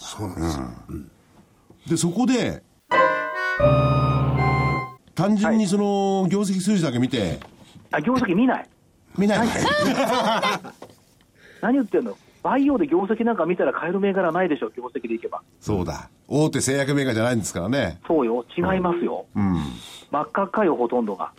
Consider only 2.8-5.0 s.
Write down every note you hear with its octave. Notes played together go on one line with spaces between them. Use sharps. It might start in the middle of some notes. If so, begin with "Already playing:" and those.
D4 A#4 C5 D#5 B5
F#4
D2 C3 C#4 D5 D#6
G4 F#5 C6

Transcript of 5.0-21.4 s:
単純にその、業績数字だけ見て、あ、業績見ない。見ない。何？言ってんの？バイオで業績なんか見たら買える銘柄ないでしょ、業績でいけば。そうだ。大手製薬メーカーじゃないんですからね。そうよ、違いますよ。うん。真っ赤っかいよ、ほとんどが。